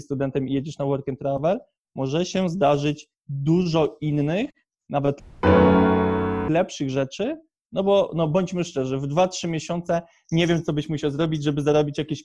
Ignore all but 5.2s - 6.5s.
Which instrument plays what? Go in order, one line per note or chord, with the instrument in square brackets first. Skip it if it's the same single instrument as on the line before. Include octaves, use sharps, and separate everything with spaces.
[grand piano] F#2 D#3 A3 C#4 B4